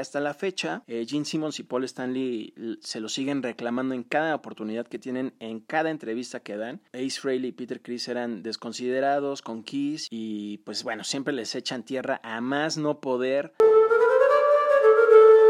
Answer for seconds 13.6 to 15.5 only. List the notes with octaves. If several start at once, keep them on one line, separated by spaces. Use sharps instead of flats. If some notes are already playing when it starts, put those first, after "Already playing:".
Already playing: A4
A#4
B4
C5
C#5
D5
D5
C#5
A4
A#4
A4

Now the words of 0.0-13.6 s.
hasta la fecha eh, Gene Simmons y Paul Stanley se lo siguen reclamando en cada oportunidad que tienen, en cada entrevista que dan. Ace Frehley y Peter Chris eran desconsiderados con Kiss y pues bueno, siempre les echan tierra a más no poder.